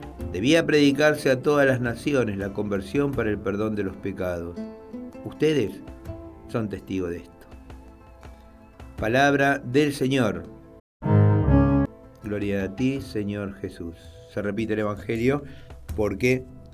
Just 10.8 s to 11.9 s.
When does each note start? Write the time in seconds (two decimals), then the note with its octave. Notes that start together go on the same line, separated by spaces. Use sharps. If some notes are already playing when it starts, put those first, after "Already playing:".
11.03 G#2 D#3
11.45 C#2 C#4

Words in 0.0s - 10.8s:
debía predicarse a todas las naciones la conversión para el perdón de los pecados. Ustedes son testigos de esto. Palabra del Señor.